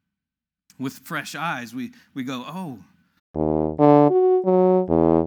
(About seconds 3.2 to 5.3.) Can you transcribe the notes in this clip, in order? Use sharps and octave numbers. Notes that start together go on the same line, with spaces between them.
D#2
D3
F#4
F#3
E2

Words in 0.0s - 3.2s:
with fresh eyes. We, we go, oh,